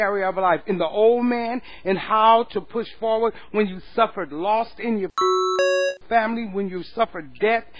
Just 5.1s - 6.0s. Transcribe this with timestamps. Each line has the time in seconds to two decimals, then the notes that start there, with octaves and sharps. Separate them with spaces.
5.18 F#4 C#6 E6
5.59 C#5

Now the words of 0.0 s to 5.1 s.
area of life. In the old man, and how to push forward when you suffered loss in your